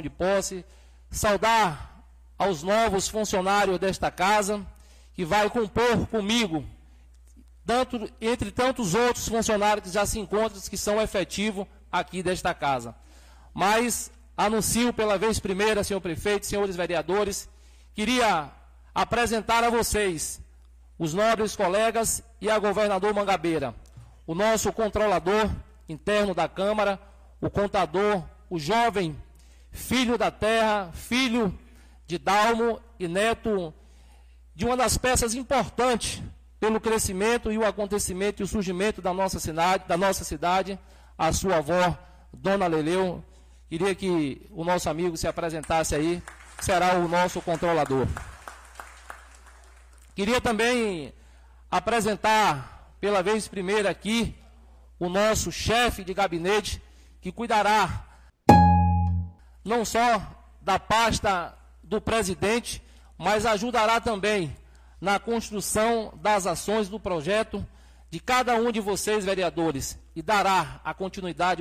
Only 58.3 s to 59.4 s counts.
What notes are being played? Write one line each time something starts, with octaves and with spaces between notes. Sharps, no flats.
F2 G#5